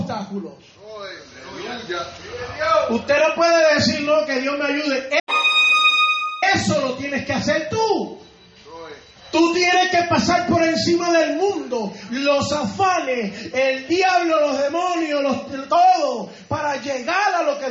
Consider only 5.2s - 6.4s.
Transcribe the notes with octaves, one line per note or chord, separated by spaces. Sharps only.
D#6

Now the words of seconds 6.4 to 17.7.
Eso lo tienes que hacer tú. Tú tienes que pasar por encima del mundo, los afanes, el diablo, los demonios, los, todo, para llegar a lo que